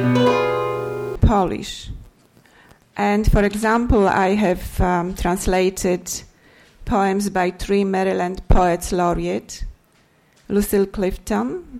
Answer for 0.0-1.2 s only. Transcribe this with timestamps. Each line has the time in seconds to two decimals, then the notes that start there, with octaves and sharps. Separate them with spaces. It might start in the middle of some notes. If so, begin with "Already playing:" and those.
Already playing: B2 G3 B3
0.15 B4
0.26 F4 G#4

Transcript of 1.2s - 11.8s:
Polish. And for example, I have um, translated poems by three Maryland poets laureate Lucille Clifton,